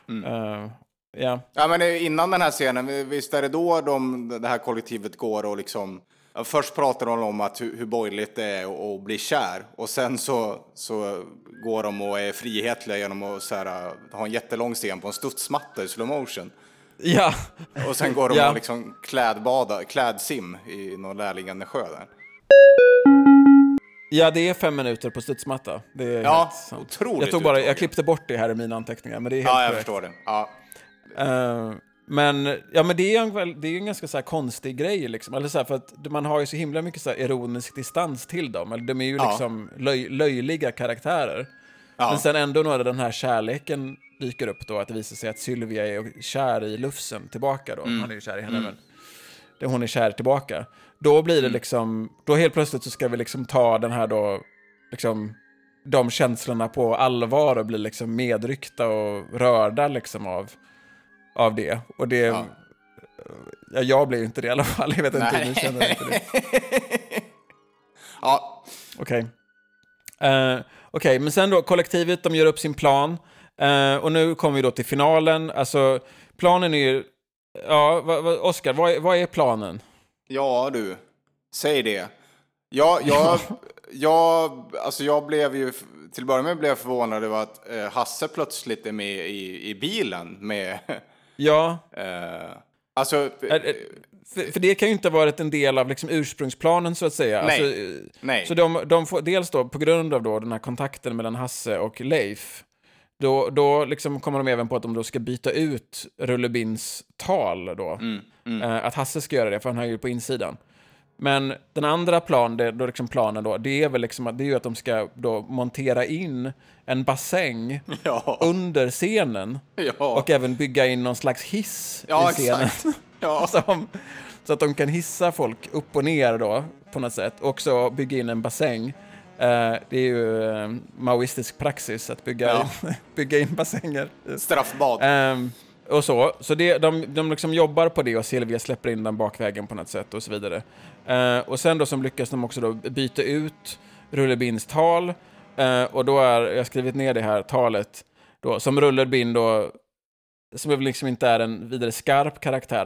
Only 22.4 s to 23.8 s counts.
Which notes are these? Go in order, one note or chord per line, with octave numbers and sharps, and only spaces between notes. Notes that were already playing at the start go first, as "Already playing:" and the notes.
C#5
B4
C#4
C#4
C#4